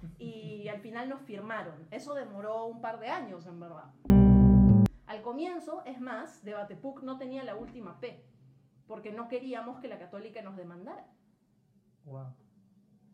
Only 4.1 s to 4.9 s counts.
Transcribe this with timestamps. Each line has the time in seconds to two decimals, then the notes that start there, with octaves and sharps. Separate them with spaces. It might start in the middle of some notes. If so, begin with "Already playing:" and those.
Already playing: C2 B2 G3
4.69 A2